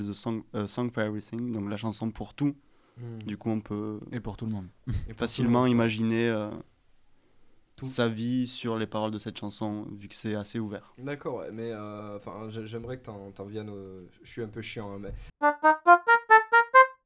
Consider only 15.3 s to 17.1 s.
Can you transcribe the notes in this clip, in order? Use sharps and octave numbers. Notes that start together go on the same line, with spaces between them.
D4
D#4
F4
A#4
A4
A#4
C5